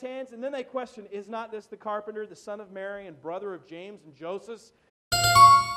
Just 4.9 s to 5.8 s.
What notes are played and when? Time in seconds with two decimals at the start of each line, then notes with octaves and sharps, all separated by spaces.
5.12 F5
5.24 F5
5.35 C#6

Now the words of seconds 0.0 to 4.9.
hands, and then they questioned Is not this the carpenter, the son of Mary, and brother of James and Joseph,